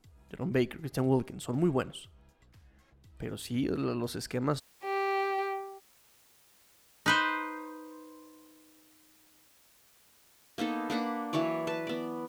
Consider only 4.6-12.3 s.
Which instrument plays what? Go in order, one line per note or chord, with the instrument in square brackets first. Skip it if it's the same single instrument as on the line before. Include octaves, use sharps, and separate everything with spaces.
[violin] G4
[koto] D#4 B4 C5
[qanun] A#3 B3 D#4 A4
A#3 D4 F#5 B5
E3 F#3 C#5 D5
B4 A5
B3 D5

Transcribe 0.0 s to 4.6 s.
Jerome Baker, Christian Wilkins, son muy buenos. Pero sí, los esquemas